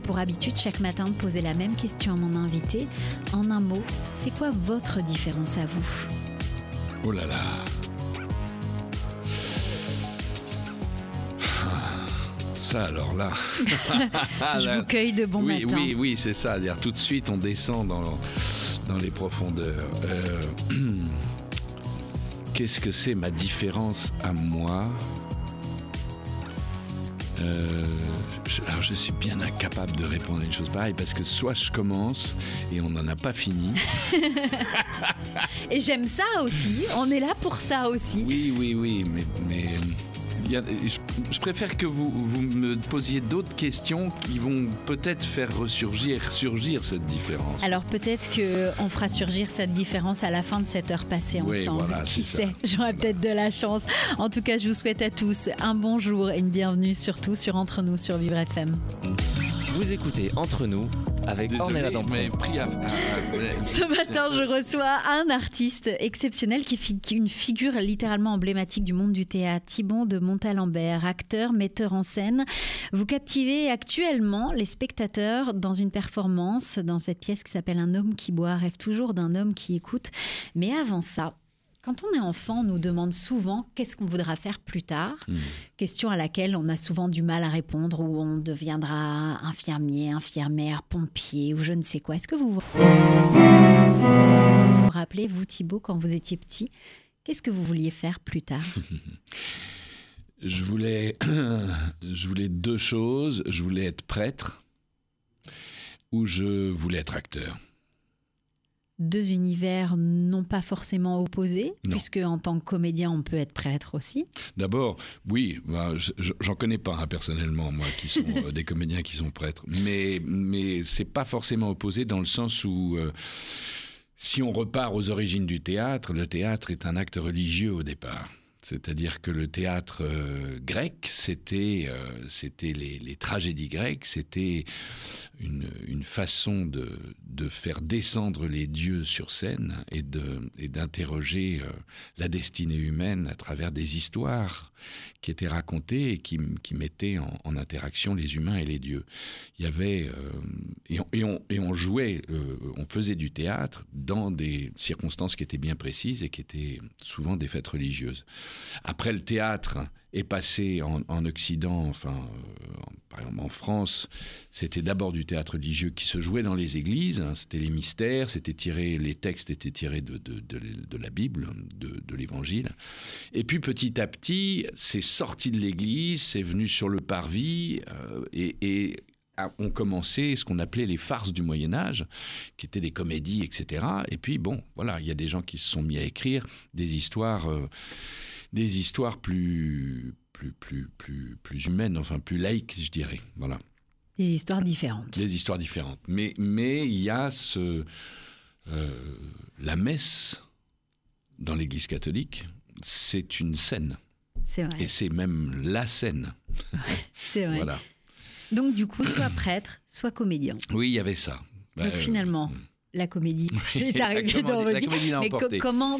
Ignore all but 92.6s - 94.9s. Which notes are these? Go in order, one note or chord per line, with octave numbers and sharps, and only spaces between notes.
D#3 F3 A#4
C3 G3 G#3 E4 F#4
B2 F3 G3 G#3 B3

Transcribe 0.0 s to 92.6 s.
pour habitude chaque matin de poser la même question à mon invité. En un mot, c'est quoi votre différence à vous? Oh là là ça alors là. Je vous cueille de bon oui, matin. Oui, oui, c'est ça. Dire tout de suite, on descend dans, dans les profondeurs. Euh, Qu'est-ce que c'est ma différence à moi? Euh, je, alors je suis bien incapable de répondre à une chose pareille parce que soit je commence et on n'en a pas fini. et j'aime ça aussi, on est là pour ça aussi. Oui, oui, oui, mais, mais je, préfère que vous, vous me posiez d'autres questions qui vont peut-être faire ressurgir surgir cette différence. Alors peut-être qu'on fera surgir cette différence à la fin de cette heure passée ensemble. qui sait J'aurai peut-être de la chance. En tout cas, je vous souhaite à tous un bonjour et une bienvenue surtout sur Entre nous sur Vivre FM. Vous écoutez Entre nous avec Ornella Mais Ce matin, je reçois un artiste exceptionnel qui est une figure littéralement emblématique du monde du théâtre, Thibon de Montalembert, acteur, metteur en scène. Vous captivez actuellement les spectateurs dans une performance, dans cette pièce qui s'appelle Un homme qui boit rêve toujours d'un homme qui écoute. Mais avant ça, quand on est enfant, on nous demande souvent qu'est-ce qu'on voudra faire plus tard. Hmm. Question à laquelle on a souvent du mal à répondre, où on deviendra infirmier, infirmière, pompier ou je ne sais quoi. Est-ce que vous vous